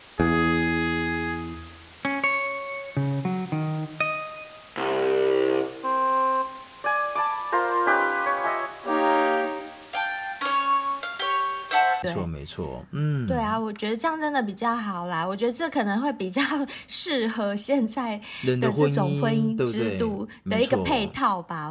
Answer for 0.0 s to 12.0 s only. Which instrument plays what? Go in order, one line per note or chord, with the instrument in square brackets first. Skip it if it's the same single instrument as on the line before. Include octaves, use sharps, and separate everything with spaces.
[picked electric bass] E2 [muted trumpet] G#4
[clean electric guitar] C#4
C#5
C#3
F#3
D#3
D#5
[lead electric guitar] C2
[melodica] C4
[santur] D5 G#5
A5 B5 D6
F4 A#4 C5 A#5
C#4 D#4 G4 B4
C#5
D#5 E5 G#5
[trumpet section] A#3 G4 [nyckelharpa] D#4 C#5
[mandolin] F5 G5 A5
C#4 C#5
F5
G4 C#5
C5 E5 F#5 A5